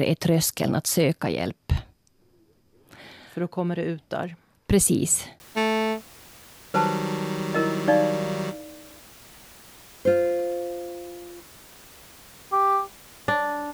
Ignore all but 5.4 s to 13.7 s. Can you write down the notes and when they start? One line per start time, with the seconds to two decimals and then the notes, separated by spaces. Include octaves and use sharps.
5.57 A3
6.74 D#3 F#3 G3 B4 C5 A5
7.54 E4 A#4 D#5
7.88 D#4 D5 F5
10.05 F4 C5
12.52 G4
13.28 D4